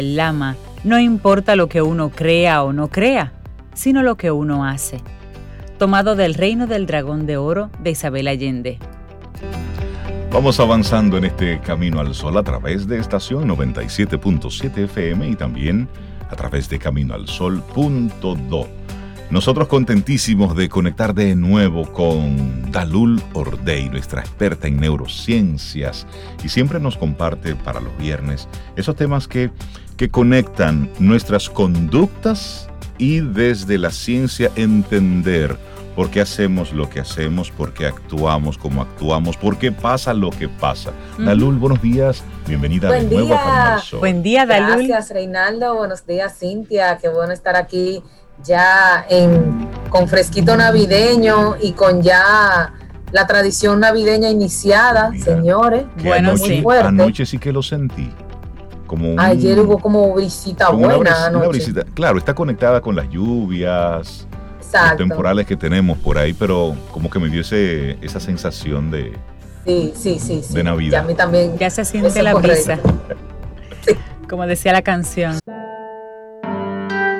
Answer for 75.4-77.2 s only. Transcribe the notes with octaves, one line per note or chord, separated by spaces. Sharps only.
A3
G2
G4